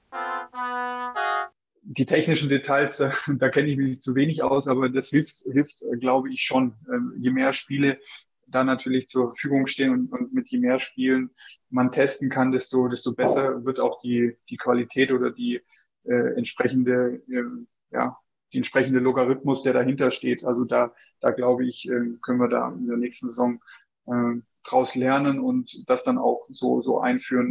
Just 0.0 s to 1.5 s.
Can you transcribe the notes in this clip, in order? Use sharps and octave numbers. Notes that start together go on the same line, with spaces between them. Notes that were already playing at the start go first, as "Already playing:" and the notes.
B3 C4 F4 A4
B3
F#4 G#4 D#5 F5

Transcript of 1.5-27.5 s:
die technischen Details, da, da kenne ich mich zu wenig aus, aber das hilft, hilft äh, glaube ich, schon. Ähm, je mehr Spiele da natürlich zur Verfügung stehen und, und mit je mehr Spielen man testen kann, desto, desto besser wird auch die, die Qualität oder die äh, entsprechende, äh, ja, die entsprechende Logarithmus, der dahinter steht. Also da, da glaube ich, äh, können wir da in der nächsten Saison äh, draus lernen und das dann auch so, so einführen.